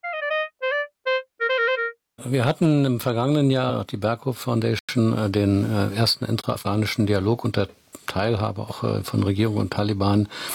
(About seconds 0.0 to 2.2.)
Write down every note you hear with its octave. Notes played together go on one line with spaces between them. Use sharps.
F5
D#5
D5
D#5
C5
D5
C5
A#4
C5
A#4
C5
A#4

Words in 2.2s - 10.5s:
Wir hatten im vergangenen Jahr die Berghof Foundation äh, den ersten intra-afghanischen Dialog unter Teilhabe auch äh, von Regierung und Taliban